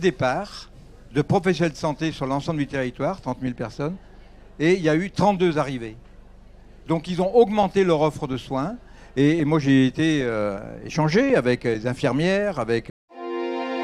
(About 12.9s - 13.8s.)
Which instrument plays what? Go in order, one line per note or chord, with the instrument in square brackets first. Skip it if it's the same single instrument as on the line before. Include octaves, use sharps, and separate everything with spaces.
[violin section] C4 F4 A#4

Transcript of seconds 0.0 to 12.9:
départs de professionnels de santé sur l'ensemble du territoire, 30 000 personnes, et il y a eu 32 arrivées. Donc ils ont augmenté leur offre de soins, et, moi j'ai été euh, échangé avec des infirmières, avec